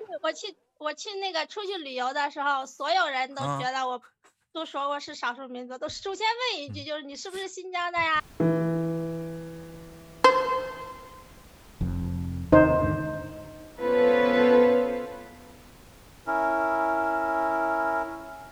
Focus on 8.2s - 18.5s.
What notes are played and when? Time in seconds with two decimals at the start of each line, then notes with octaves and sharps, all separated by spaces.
8.40 E3
10.24 C5
11.81 F1 F2
12.52 D#2 C3 D#3 D#4 C5
12.81 D#2 G#2 D3
13.79 B3 C#4 F4 A4 B4 C5
16.27 C#4 E4 A#4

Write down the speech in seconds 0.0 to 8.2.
我去我去那个出去旅游的时候，所有人都觉得我都说我是少数民族，都首先问一句，就是你是不是新疆的呀？